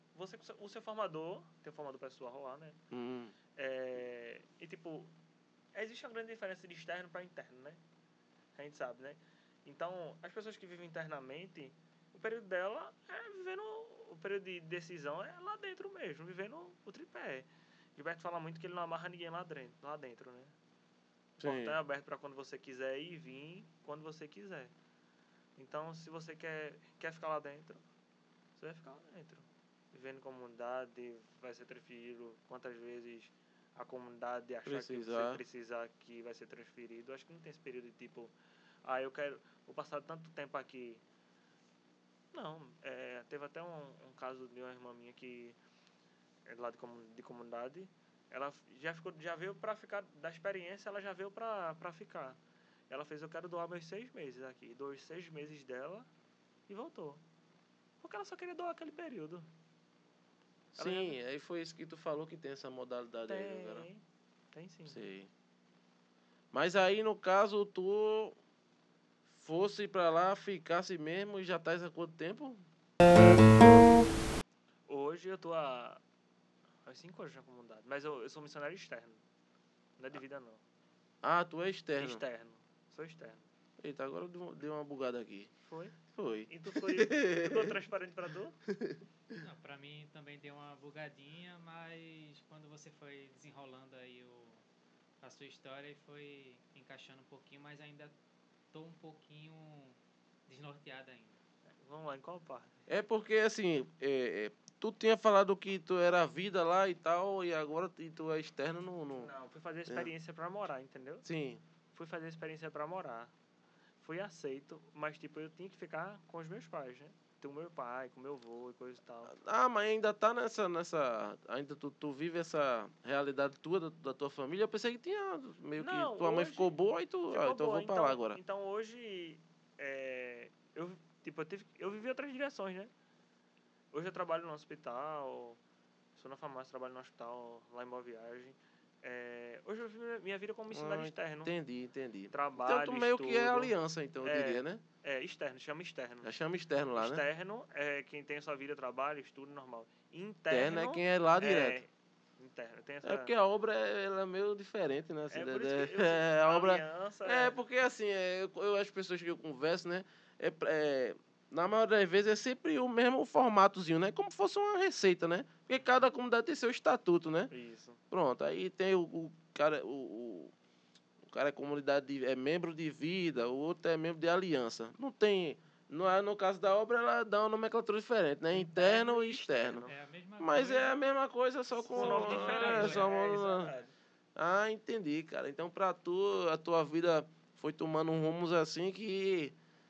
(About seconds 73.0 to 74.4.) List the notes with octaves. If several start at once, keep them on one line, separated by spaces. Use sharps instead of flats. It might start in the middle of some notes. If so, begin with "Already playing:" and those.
Already playing: F3
A2
A2
A#3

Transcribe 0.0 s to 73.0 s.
Você, o seu formador, tem o formador pessoal lá, né? Hum, É, e, tipo, existe uma grande diferença de externo para interno, né? A gente sabe, né? Então, as pessoas que vivem internamente, o período dela é vivendo. O período de decisão é lá dentro mesmo, vivendo o tripé. Gilberto fala muito que ele não amarra ninguém lá dentro, lá dentro né? O Sim. portão é aberto para quando você quiser ir e vir quando você quiser. Então, se você quer, quer ficar lá dentro, você vai ficar lá dentro. Vivendo em comunidade, vai ser transferido quantas vezes a comunidade achar que Precisar. você precisar que vai ser transferido. Acho que não tem esse período de tipo, ah, eu quero, vou passar tanto tempo aqui. Não, é, teve até um, um caso de uma irmã minha que é lá de, comu- de comunidade, ela já ficou, já veio para ficar da experiência, ela já veio para para ficar. Ela fez, eu quero doar meus seis meses aqui, doou os seis meses dela e voltou. Porque ela só queria doar aquele período. Ela Sim, aí foi isso que tu falou que tem essa modalidade aí, né, cara? Tem, tem sim. Sei. Mas aí, no caso, tu fosse pra lá, ficasse mesmo e já tá há quanto tempo?